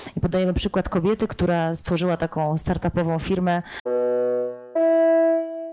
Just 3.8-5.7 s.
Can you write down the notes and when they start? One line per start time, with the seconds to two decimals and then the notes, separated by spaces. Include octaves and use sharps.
3.86 B2
4.76 E4